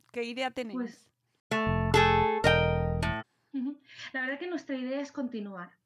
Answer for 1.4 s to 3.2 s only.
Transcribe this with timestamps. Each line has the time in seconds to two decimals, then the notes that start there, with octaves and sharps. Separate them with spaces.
1.51 A3
1.67 F1
1.94 A3 G#4 A4
2.44 E1 A#4 D#5 G5
3.03 A2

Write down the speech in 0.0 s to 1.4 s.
¿Qué idea tenéis? Pues,